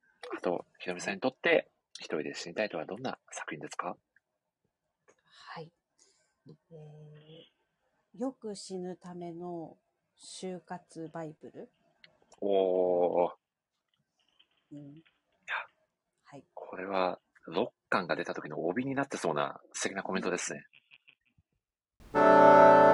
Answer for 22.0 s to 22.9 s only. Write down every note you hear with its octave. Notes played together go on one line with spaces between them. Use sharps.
C3 F#3 A3 D4 A4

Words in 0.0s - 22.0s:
あと、ひろみさんにとって、一人で死にたいとはどんな作品ですか？はい。えーよく死ぬための就活バイブル。おー、うん、はい。これは、6巻が出た時の帯になってそうな素敵なコメントですね。